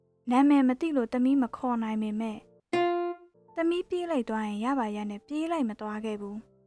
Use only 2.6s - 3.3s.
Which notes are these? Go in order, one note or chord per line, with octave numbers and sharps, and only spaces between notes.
F4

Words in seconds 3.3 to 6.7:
သမီးပြေးလိုက်သွားရင်ရပါရနဲ့ပြေးလိုက်မသွားခဲ့ဘူး